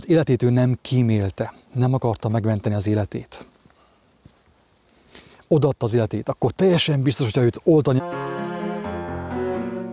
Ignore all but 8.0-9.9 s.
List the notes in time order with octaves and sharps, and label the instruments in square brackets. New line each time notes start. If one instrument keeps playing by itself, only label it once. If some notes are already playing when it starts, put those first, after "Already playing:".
Already playing: [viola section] F3
[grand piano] C#3
G#3
G#3
F2
F1
[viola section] F#3 [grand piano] B3
[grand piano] A#2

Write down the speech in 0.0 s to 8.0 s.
életét ő nem kímélte, nem akarta megmenteni az életét, odaadta az életét, akkor teljesen biztos, hogyha őt oltani